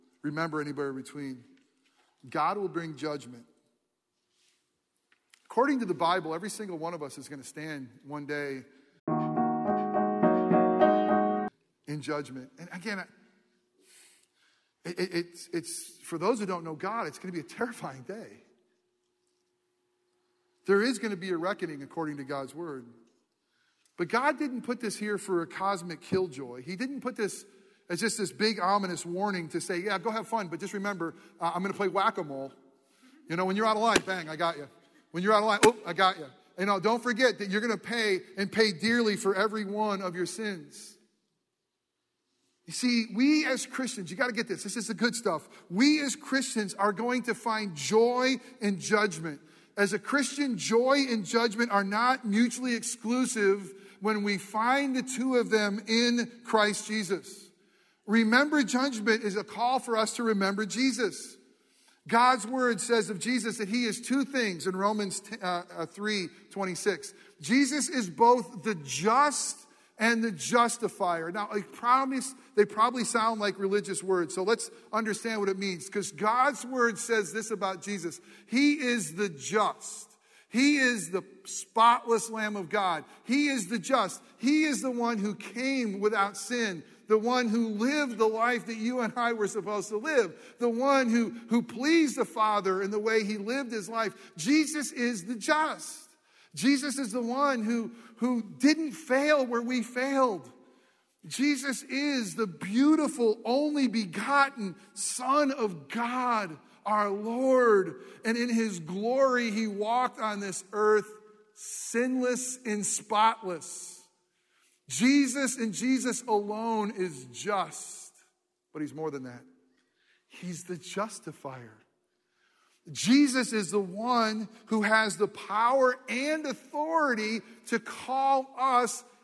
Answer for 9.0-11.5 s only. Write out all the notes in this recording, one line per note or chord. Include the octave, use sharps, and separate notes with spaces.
D#3 A#3 F#4
D#3 A#3 F#4
G#3 D#4 F#4
G#3 D#4 F#4
F#3 A#3 D#4 F#4
F#3 A#3 D#4 F#4
G#3 D#4 F#4
G#3 D#4 F#4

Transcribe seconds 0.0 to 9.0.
remember anybody between. God will bring judgment. According to the Bible, every single one of us is going to stand one day